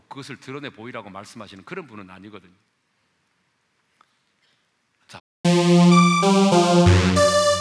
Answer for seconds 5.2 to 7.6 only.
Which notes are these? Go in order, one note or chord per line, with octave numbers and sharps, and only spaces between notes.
F3
D6
G3
F3
F#2
D5